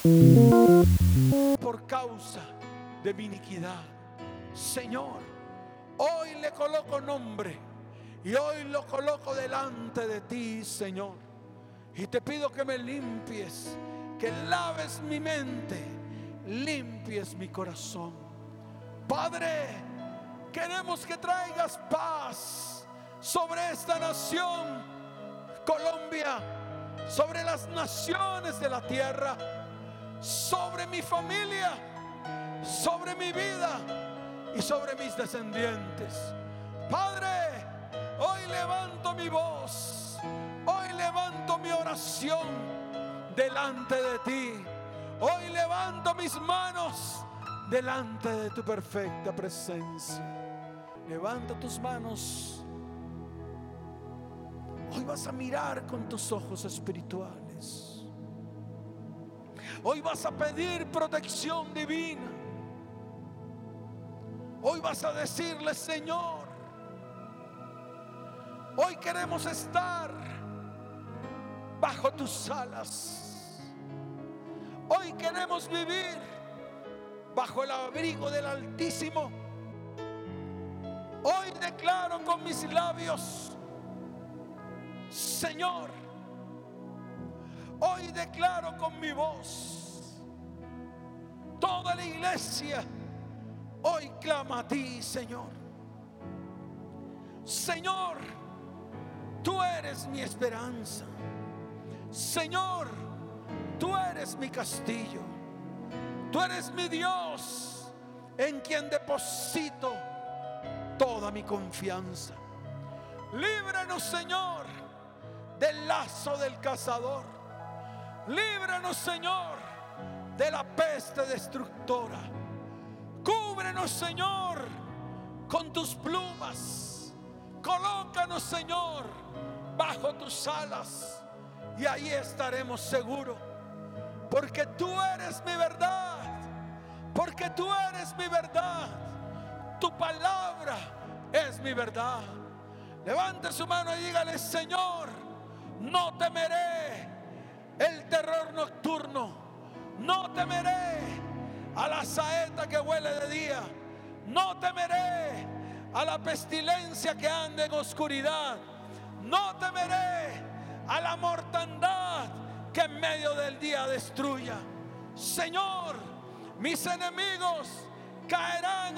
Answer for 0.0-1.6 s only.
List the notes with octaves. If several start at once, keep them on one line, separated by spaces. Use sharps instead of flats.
E3
C3
A#3
F4
F3
F2
F2
C3
C#4